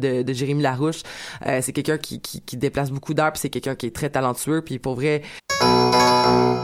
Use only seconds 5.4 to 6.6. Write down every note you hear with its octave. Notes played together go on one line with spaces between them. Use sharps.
C#5
B1 B4
B2 B4
C#5
B4
B1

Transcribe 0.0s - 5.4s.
de, de Jérémy Larouche Euh, c'est quelqu'un qui, qui qui déplace beaucoup d'heures puis c'est quelqu'un qui est très talentueux puis pour vrai